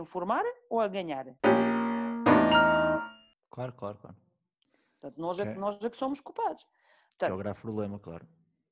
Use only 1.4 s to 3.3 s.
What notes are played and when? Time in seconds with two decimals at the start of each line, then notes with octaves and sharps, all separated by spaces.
1.44 A#1 A#3 C#4 G4
2.26 E2 A2 B3 D4 D#4
2.52 A#5 F6 F7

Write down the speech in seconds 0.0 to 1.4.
Em formar ou a ganhar?